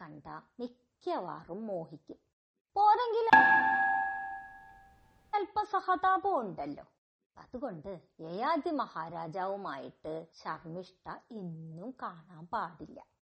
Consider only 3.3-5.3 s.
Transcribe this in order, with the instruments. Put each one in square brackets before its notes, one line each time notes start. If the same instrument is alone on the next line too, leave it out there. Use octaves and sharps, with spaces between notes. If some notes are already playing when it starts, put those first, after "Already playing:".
[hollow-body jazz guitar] G5 A5 [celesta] G#6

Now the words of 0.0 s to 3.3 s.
കണ്ട മിക്കവാറും മോഹിക്കും. പോരെങ്കിൽ